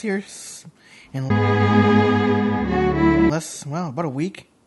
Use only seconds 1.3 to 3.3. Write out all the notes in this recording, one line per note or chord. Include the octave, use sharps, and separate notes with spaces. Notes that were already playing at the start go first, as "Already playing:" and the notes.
Already playing: G#2 G#3 B3 G#4
D2 D3 F#3 F#4
E4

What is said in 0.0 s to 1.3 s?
here in